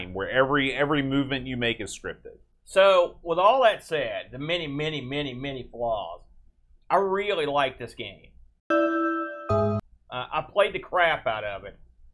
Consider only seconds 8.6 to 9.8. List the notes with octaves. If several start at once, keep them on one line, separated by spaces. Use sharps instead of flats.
E4 D5 E6 G6
G#2 G#4 E5 D#6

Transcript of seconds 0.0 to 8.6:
game where every every movement you make is scripted. So, with all that said, the many, many, many, many flaws, I really like this game.